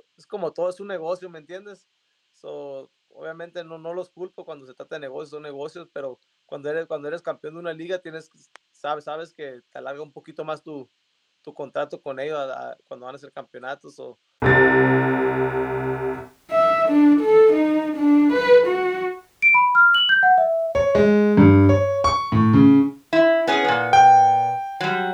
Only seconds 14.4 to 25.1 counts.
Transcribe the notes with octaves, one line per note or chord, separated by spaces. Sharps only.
C2 C3 A6
E5
D4
A4
D#4
D4
B4
F#4
D7
B5
F6
F#7
G6
F#5
E5
C#5
G#3
G2
C#5
C#6
A2
C#3
E4
B3 C#4 G#4
A#2 B3
G5
F#3 G3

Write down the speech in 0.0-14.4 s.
es como todo es un negocio, ¿me entiendes? obviamente no, no los culpo cuando se trata de negocios, son negocios, pero cuando eres, cuando eres campeón de una liga, tienes, sabes, sabes que te alarga un poquito más tu, tu contrato con ellos cuando van a ser campeonatos o